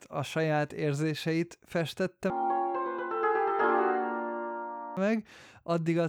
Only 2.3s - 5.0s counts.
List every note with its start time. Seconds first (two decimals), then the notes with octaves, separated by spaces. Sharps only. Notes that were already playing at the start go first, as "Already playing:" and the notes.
Already playing: A#3 C#4 F4 G5
2.50 C#5
2.74 C5
2.86 B4
2.98 B4
3.11 A4
3.23 G#4
3.35 G4
3.47 A4
3.59 A#3 D4 F4 G#4
3.68 G4
3.78 F#4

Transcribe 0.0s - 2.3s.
a saját érzéseit festette